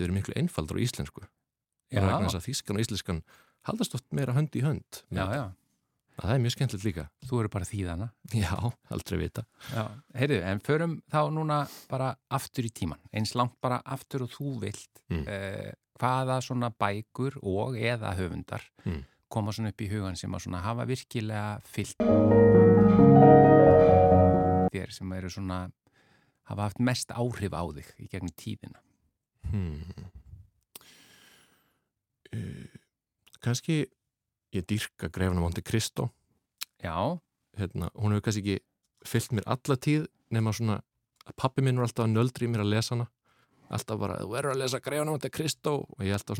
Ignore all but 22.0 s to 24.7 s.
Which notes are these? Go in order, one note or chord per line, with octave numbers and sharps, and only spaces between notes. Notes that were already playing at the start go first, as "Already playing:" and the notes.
Already playing: G#3 A#3 A#4 D#5
G#2 G#4 C#5
G#2 A#4
F#3 A#4
G#3 G#4
C#3 A#4
F#5
D#4 A#4 D#5
D#4 A#4 D#5
C#5
F#2 A#4 D#5
F#2 C#5 F#5
F#2 A#4 D#5
F#3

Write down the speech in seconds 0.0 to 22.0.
verið miklu einfaldur á íslensku. Já, bara vegna þess að þýskan og íslenskan haldast oft meira hönd í hönd já, já, það er mjög skemmtilegt líka þú eru bara þýðana. Já, aldrei vita Já, heyrðu, en förum þá núna bara aftur í tíman, eins langt bara aftur og þú vilt, Mm. eh, hvaða svona bækur og eða höfundar Mm. koma svona upp í hugan sem að svona hafa virkilega fyllt